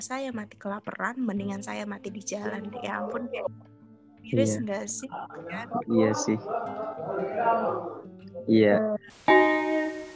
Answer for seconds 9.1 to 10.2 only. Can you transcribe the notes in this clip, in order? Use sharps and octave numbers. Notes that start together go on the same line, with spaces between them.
D#4 F#4 G#5